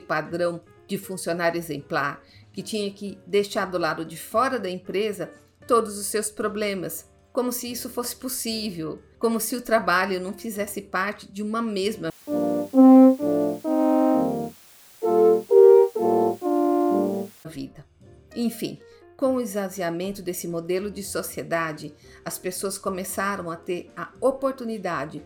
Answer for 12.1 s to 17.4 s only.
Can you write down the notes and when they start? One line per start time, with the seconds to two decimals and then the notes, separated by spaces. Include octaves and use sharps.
12.28 G2 F3 A#3 D4
12.74 C4
13.19 A2 F3 A3 D4
13.66 C4 D#4
14.12 F2 D#3 G3 A#3
15.03 A#2 G3 A#3 F4 A4
15.50 G4 A#4
15.96 A2 G3 A#3 F4 A4
16.42 D4 F4
16.88 A2 G3 A#3